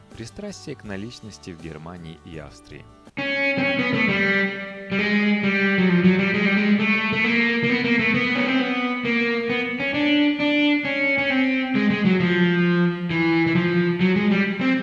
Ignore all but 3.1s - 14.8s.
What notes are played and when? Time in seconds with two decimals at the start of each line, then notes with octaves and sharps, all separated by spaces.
3.18 C#4
3.58 C4
3.63 C#4
3.79 B3
3.93 A3
4.08 G3
4.92 G3
4.99 G#3
5.43 G3
5.78 F#3
5.89 F3
6.04 F#3
6.19 G3
6.34 G#3
6.46 G3
6.57 G#3
6.79 A3
7.13 A3
7.24 A#3
7.64 A#3
7.69 B3
7.84 A#3
7.99 A3
8.14 B3
8.35 C#4
8.47 C4
8.60 B3
9.05 A#3
9.50 B3
9.80 C#4
9.94 D4
10.40 D4
10.85 C#4
11.18 C#4
11.30 C4
11.75 G#3
11.90 G#3
12.05 F#3
12.20 F3
13.10 E3
13.47 E3
13.55 F3
14.01 F#3
14.16 G#3
14.31 G3
14.61 C4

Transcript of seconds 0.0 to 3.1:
пристрастия к наличности в Германии и Австрии,